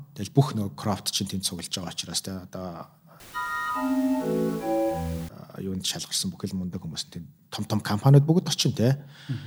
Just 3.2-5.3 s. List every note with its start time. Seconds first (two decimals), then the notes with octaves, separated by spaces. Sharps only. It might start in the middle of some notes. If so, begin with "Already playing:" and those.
3.34 B5 D#6 F6 A#6
3.75 C4 C#4 D#5 A5
4.21 E3 A3 C#4 F#4 A4 B4
4.61 E4 C#5 G5
4.90 E2 E3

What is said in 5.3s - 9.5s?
юунд шалгарсан бүхэл мундаг хүмүүс тийм том том компаниуд бүгд очин те.